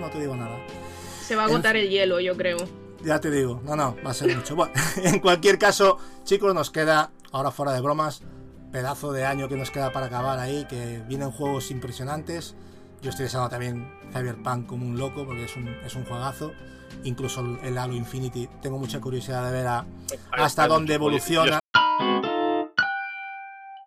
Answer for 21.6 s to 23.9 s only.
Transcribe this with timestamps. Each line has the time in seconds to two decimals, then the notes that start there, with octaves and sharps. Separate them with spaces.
21.75 D#4 B5 F6
21.99 G#3 B3 C4 F#4
22.24 D#4 F4 A4
22.79 G5 F#6